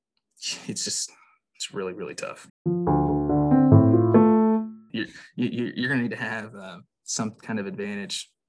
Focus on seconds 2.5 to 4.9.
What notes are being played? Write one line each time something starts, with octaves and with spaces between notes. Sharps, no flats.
F3
D2
D2
D3
C4
A2
F4
A3